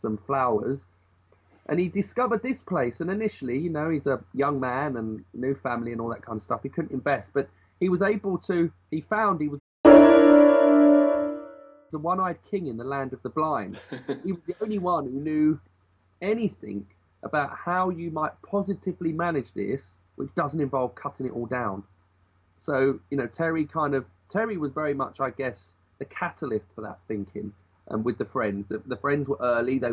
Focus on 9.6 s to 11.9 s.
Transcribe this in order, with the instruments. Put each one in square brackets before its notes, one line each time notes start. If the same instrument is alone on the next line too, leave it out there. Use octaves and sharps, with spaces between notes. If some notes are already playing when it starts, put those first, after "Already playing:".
[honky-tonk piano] D4 E4 A#4 C#5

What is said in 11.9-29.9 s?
the one-eyed king in the land of the blind. he was the only one who knew anything about how you might positively manage this, which doesn't involve cutting it all down. So, you know, Terry kind of Terry was very much, I guess, the catalyst for that thinking. And with the friends, the, the friends were early. They